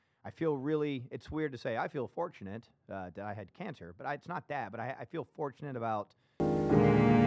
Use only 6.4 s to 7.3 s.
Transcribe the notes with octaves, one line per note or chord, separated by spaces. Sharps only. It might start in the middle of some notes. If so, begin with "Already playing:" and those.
Already playing: F2 D#3 G#3 D4 F4
D#2 A#2 D3 G#3 A#3